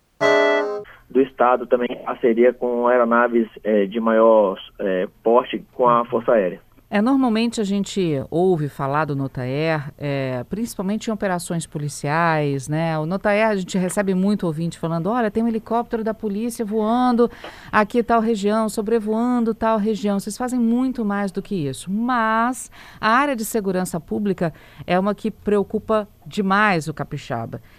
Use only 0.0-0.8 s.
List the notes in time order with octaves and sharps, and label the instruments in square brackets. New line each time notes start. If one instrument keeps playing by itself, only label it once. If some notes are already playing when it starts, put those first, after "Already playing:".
[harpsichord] G#3 C4 D#4 [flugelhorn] D4 [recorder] E5